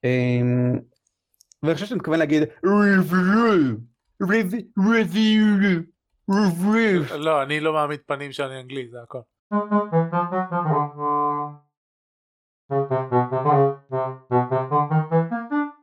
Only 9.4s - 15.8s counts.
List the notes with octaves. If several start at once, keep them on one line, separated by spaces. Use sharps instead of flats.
G#3
G#3
E3
F3
F#3
F3
D#3
D3
D3
C#3
C3
B2
C3
D3
C#3
C3
B2
C3
D3
D#3
E3
A#3
D4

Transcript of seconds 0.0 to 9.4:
אמ, ואני חושב שאני מתכוון להגיד review. לא אני לא מעמיד פנים שאני אנגלי זה הכל.